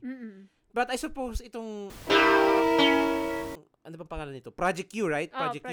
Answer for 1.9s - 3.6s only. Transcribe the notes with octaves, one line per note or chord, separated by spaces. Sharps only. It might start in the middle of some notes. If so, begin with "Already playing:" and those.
G2 G3 E4 A#4
C#4